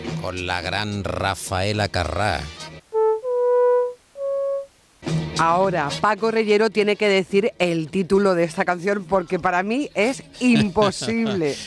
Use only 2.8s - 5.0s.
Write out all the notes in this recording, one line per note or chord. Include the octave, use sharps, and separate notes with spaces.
A4
B4
C#5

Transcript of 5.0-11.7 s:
Ahora, Paco Reyero tiene que decir el título de esta canción porque para mí es imposible.